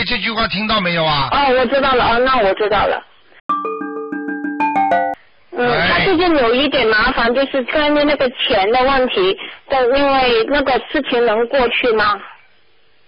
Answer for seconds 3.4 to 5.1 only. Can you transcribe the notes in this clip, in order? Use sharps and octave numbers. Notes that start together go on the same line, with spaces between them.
D4 D6
A4
D4
A4
D4
D4
D4
D4 A5
D4 G5
C5 F5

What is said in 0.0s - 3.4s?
这句话听到没有啊？哦，我知道了，哦，那我知道了。